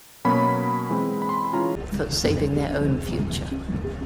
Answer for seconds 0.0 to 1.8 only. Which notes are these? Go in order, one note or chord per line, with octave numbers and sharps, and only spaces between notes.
B2 F#3 A#3 C#4 B5
E3 G#3 C4 E4
B5
C6
B5
E3 G#3 C#4 F4 A#5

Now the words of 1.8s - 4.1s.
for saving their own future.